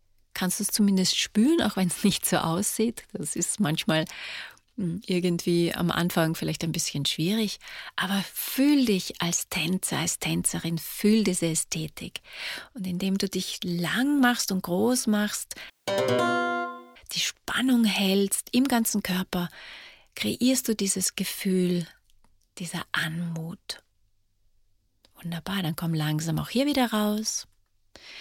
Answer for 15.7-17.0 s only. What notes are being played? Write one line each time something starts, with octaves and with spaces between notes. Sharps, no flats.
G3
C3
B2
F4